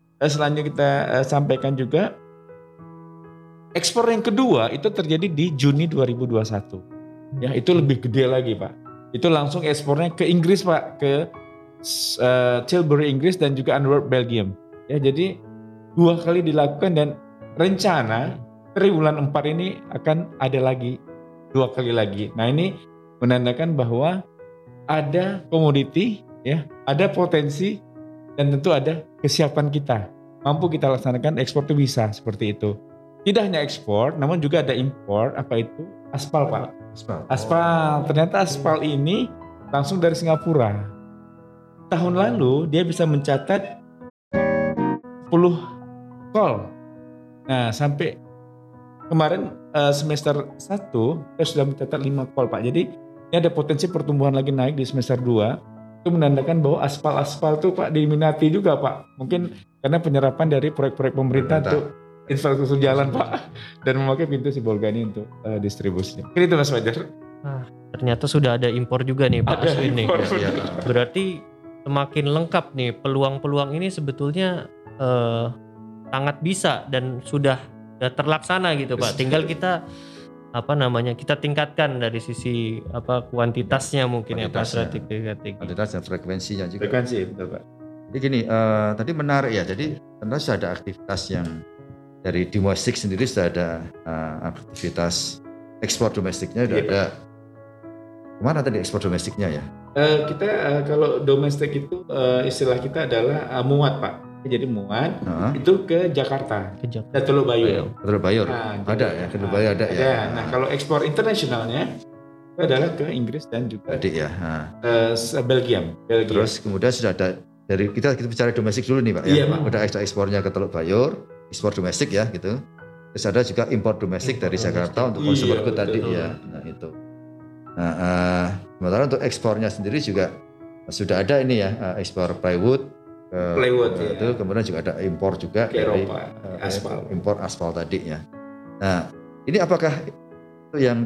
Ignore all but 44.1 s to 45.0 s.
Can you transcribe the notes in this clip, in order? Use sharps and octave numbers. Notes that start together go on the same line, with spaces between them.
G#1 D#2 G3 C#5
C3 F#3 A#3 D#4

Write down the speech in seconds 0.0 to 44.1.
eh, selanjutnya kita eh, sampaikan juga ekspor yang kedua itu terjadi di Juni 2021 ya itu lebih gede lagi pak. Itu langsung ekspornya ke Inggris pak. Ke uh, Tilbury Inggris dan juga Antwerp Belgium. Ya jadi dua kali dilakukan dan rencana triwulan 4 ini akan ada lagi dua kali lagi. Nah ini menandakan bahwa ada komoditi ya ada potensi dan tentu ada kesiapan kita. Mampu kita laksanakan ekspor itu bisa seperti itu. Tidak hanya ekspor namun juga ada impor apa itu? Aspal pak Aspal. Aspal. Ternyata aspal ini langsung dari Singapura. Tahun lalu dia bisa mencatat